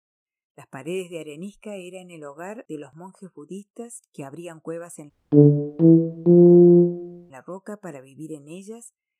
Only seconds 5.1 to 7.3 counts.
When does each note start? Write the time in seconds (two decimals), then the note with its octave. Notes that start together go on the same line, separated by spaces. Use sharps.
5.33 D3
5.80 E3
6.26 F3